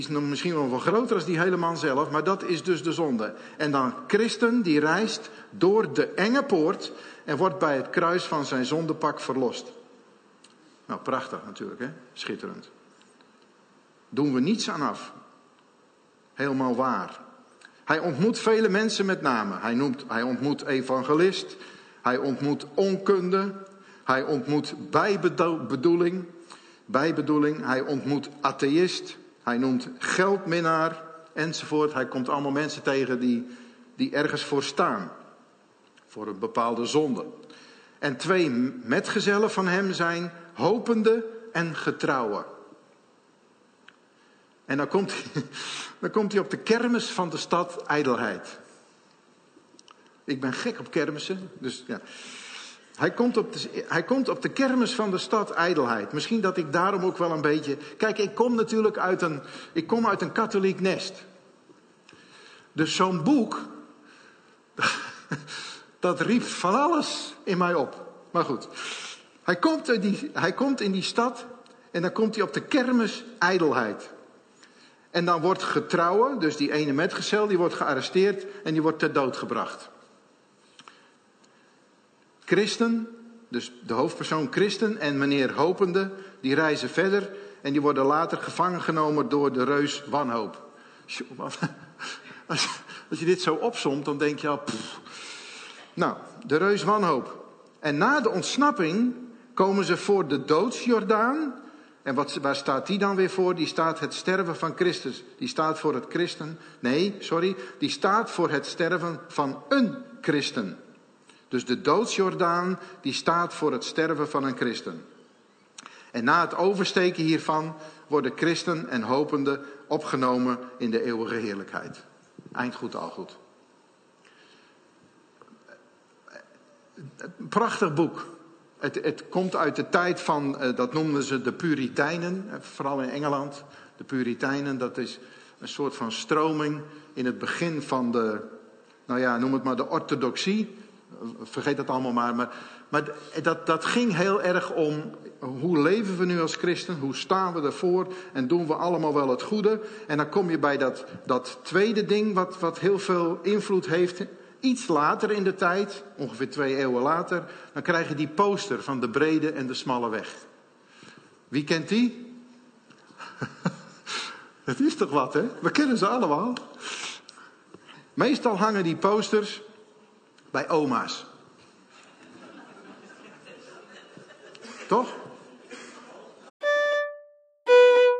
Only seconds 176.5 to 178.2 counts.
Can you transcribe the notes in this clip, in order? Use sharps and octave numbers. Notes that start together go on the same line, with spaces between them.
D5
B4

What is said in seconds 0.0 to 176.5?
is misschien wel wat groter als die hele man zelf, maar dat is dus de zonde. En dan christen die reist door de enge poort en wordt bij het kruis van zijn zondepak verlost. Nou, prachtig natuurlijk, hè? Schitterend. Doen we niets aan af. Helemaal waar. Hij ontmoet vele mensen met name. Hij, noemt, hij ontmoet evangelist. Hij ontmoet onkunde. Hij ontmoet bijbedoeling. Bijbedoeling. Hij ontmoet atheïst. Hij noemt geldminnaar enzovoort. Hij komt allemaal mensen tegen die, die ergens voor staan. Voor een bepaalde zonde. En twee metgezellen van hem zijn hopende en getrouwe. En dan komt, hij, dan komt hij op de kermis van de stad Ijdelheid. Ik ben gek op kermissen, dus ja. Hij komt, op de, hij komt op de kermis van de stad Ijdelheid. Misschien dat ik daarom ook wel een beetje. Kijk, ik kom natuurlijk uit een, ik kom uit een katholiek nest. Dus zo'n boek, dat riep van alles in mij op. Maar goed, hij komt, in die, hij komt in die stad en dan komt hij op de kermis Ijdelheid. En dan wordt getrouwen, dus die ene metgezel, die wordt gearresteerd en die wordt ter dood gebracht. Christen, dus de hoofdpersoon Christen en meneer Hopende, die reizen verder en die worden later gevangen genomen door de reus Wanhoop. Als je dit zo opsomt, dan denk je al, nou, de reus Wanhoop. En na de ontsnapping komen ze voor de doodsjordaan. En wat, waar staat die dan weer voor? Die staat het sterven van Christus. Die staat voor het christen. Nee, sorry. Die staat voor het sterven van een christen. Dus de doodsjordaan, die staat voor het sterven van een christen. En na het oversteken hiervan worden christen en hopenden opgenomen in de eeuwige heerlijkheid. Eind goed, al goed. Prachtig boek. Het, het komt uit de tijd van, eh, dat noemden ze de Puritijnen, vooral in Engeland. De Puritijnen, dat is een soort van stroming in het begin van de, nou ja, noem het maar de orthodoxie. Vergeet dat allemaal maar. Maar, maar dat, dat ging heel erg om hoe leven we nu als christen? Hoe staan we ervoor? En doen we allemaal wel het goede? En dan kom je bij dat, dat tweede ding wat, wat heel veel invloed heeft Iets later in de tijd, ongeveer twee eeuwen later, dan krijg je die poster van de brede en de smalle weg. Wie kent die? Het is toch wat, hè? We kennen ze allemaal. Meestal hangen die posters bij oma's. Toch?